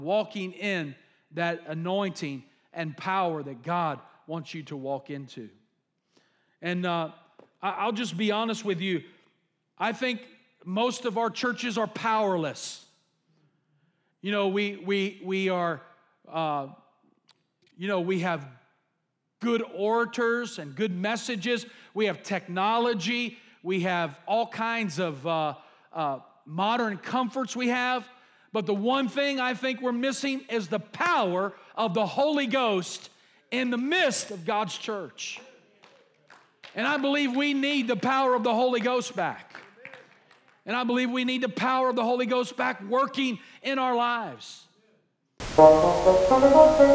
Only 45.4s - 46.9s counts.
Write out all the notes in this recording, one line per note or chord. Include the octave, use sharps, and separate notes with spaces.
D#3
F3
F#3
C4
C#4
D#4
C#4